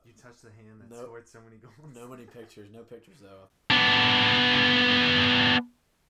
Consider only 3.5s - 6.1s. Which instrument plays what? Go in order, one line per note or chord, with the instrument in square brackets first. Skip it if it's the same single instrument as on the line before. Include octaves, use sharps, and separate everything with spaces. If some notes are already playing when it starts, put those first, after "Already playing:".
[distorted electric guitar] B3 D4